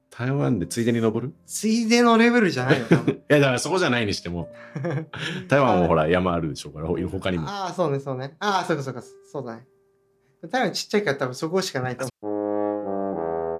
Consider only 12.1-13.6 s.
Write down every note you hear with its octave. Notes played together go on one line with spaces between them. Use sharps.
G#2
G2
E2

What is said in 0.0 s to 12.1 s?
台湾でついでに登る？ついでのレベルじゃないよ多分いや、だからそこじゃないにしても。台湾もほら山あるでしょうから、他にも。ああそうねそうね。ああそうかそうかそうだね。台湾ちっちゃいから多分そこしかないと思う。